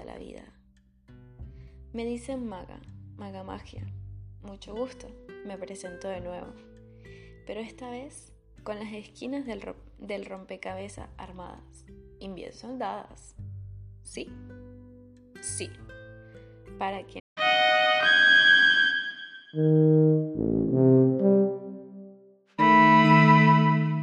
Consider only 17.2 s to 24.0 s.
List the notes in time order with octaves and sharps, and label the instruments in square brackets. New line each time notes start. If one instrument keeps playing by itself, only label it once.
[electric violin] D#5 F#5
G6 G#6
[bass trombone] D#3
A1
C3
G3
[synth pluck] D#3 [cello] A3 [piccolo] B5
[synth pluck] D#3 E6 D#7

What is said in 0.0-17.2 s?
la vida. Me dicen maga, maga magia. Mucho gusto, me presento de nuevo, pero esta vez con las esquinas del, del rompecabezas armadas y bien soldadas. Sí, sí, para que